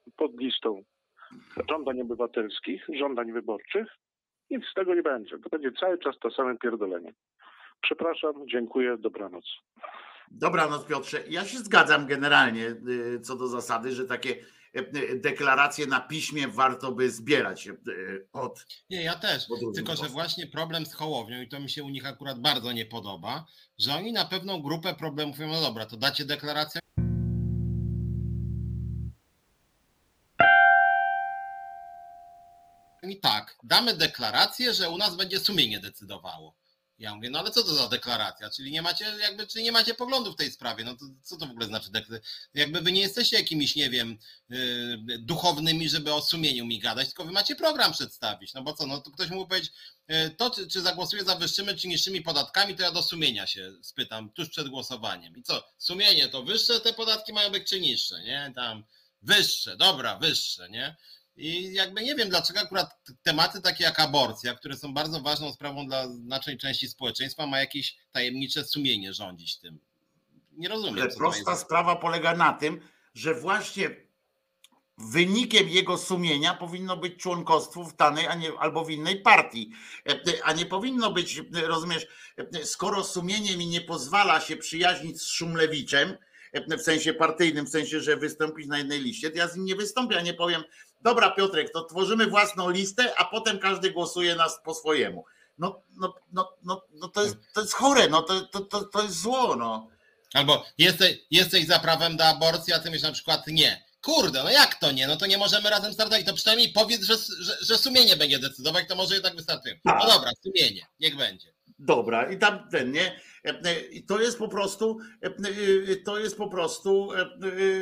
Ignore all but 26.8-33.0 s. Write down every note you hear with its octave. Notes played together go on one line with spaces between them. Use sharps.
D2 A#2 F3
F5 G5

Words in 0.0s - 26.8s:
pod listą żądań obywatelskich, żądań wyborczych, nic z tego nie będzie. To będzie cały czas to same pierdolenie. Przepraszam, dziękuję, dobranoc. Dobranoc Piotrze. Ja się zgadzam generalnie y, co do zasady, że takie deklaracje na piśmie warto by zbierać y, od. Nie, ja też. Tylko, że właśnie problem z Hołownią i to mi się u nich akurat bardzo nie podoba, że oni na pewną grupę problemów mówią, no dobra, to dacie deklarację?